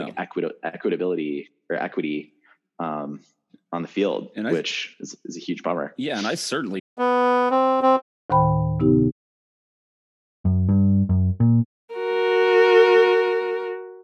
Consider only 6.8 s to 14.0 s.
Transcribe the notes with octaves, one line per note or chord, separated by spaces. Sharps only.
B3
C4
C4
D2 A2 D#3 C5 G5 B5
C3 B3 D#4 G4
F#2
G2
F#2
A#2
F#4 A#4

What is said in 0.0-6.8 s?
like equity equitability or equity um, on the field And I- which is, is a huge bummer Yeah, and I certainly